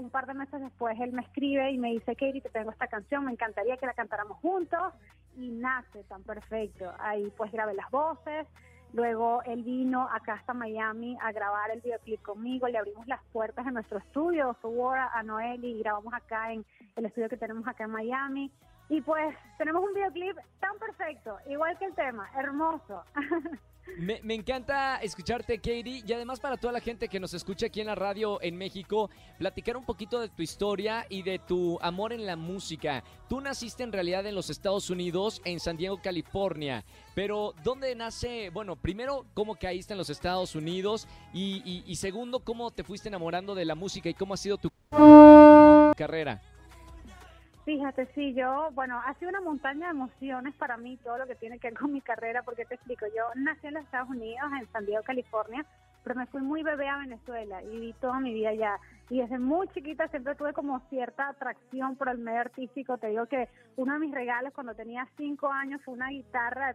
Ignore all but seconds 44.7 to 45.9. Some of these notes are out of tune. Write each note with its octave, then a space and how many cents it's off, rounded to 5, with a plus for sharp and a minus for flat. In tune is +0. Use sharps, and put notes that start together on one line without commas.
D4 +40